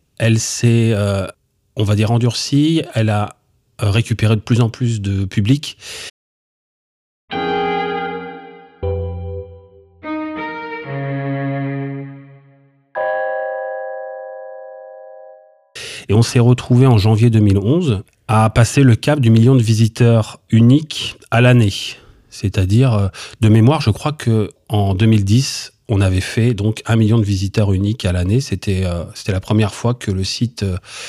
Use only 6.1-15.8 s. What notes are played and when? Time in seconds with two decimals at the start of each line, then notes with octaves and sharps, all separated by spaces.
7.32 F2 E3 C#4 G#4 A#4 G5
8.83 F2 G4 B4
10.03 D#4
10.36 A#4
10.87 C#3
12.95 C5 C#5 D#5 G5 B5 G#6